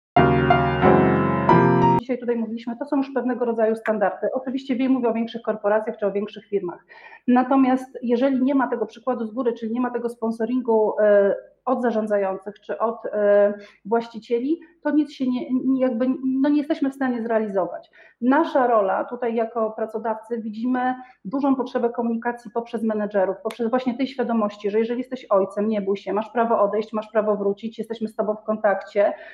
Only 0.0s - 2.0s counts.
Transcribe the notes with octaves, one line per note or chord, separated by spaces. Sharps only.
D#2 C#3 F#3 F5
F5
F#2 C#3 E3 G#3 C4 F#5
C3 F3 A#3 B5
A#5